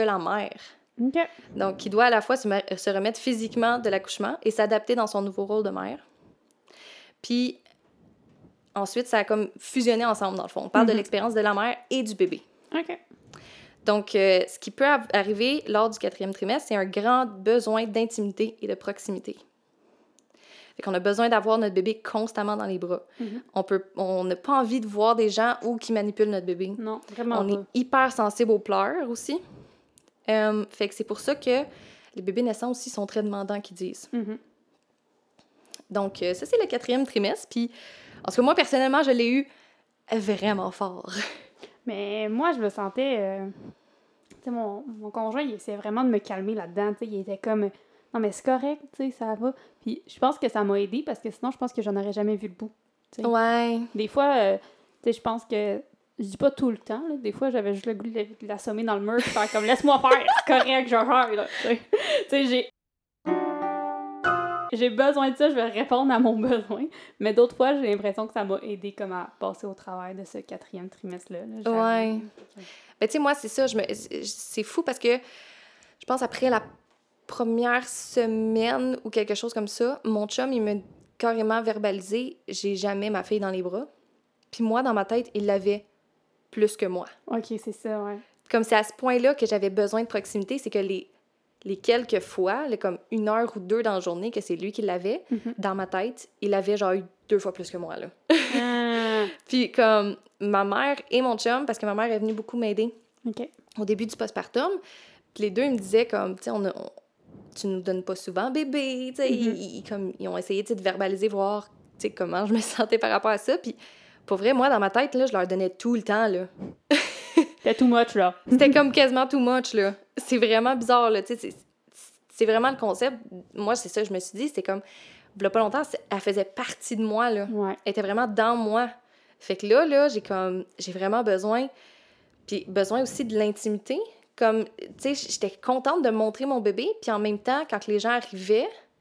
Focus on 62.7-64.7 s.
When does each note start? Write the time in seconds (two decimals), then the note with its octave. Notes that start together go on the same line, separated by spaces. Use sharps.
63.26 D4 D#4 F4 F#4
63.62 G4
64.24 F4 D#6 E6 F#6